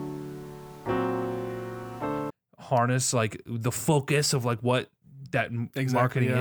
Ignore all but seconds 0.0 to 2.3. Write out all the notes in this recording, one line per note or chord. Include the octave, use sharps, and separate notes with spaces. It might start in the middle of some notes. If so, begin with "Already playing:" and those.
Already playing: D3 F#3 A3
A#2 F#3 C4 F#4
D3 A3 D4 A4 C5